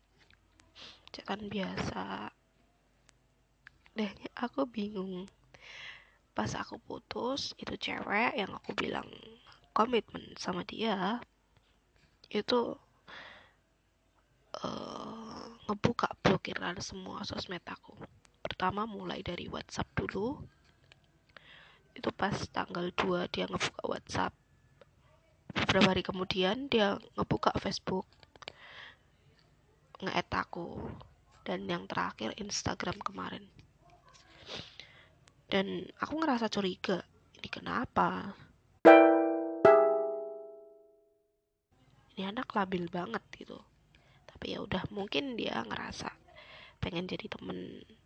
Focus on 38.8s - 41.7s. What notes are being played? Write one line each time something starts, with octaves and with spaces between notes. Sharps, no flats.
E4 A#4 B4 D5 E5 G5
G4 G#4 E5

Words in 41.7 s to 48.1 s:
Ini anak labil banget gitu. Tapi ya udah mungkin dia ngerasa pengen jadi temen